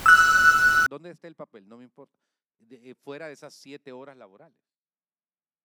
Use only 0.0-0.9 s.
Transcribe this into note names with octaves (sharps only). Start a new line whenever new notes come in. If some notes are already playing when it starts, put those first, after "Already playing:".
E6 F#6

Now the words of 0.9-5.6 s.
¿Dónde está el papel? No me importa. Eh, fuera de esas siete horas laborales.